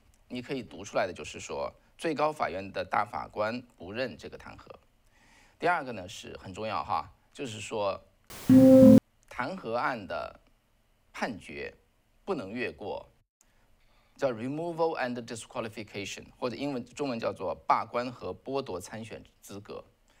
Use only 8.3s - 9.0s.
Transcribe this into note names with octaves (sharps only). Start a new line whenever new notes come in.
A#2 C4
A3